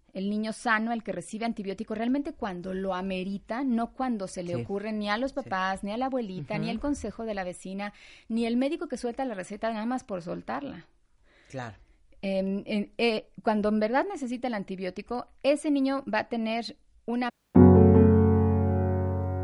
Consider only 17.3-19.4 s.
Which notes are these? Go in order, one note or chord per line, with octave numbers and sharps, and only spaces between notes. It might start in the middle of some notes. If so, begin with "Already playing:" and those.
F#2 C#3 F#3 B3
A3
A3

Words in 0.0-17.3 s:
el niño sano, el que recibe antibióticos realmente cuando lo amerita, no cuando se le Sí. ocurre ni a los papás, ni a la abuelita, ni el consejo de la vecina, ni el médico que suelta la receta nada más por soltarla. Claro. Eh, eh, eh, cuando en verdad necesita el antibiótico, ese niño va a tener una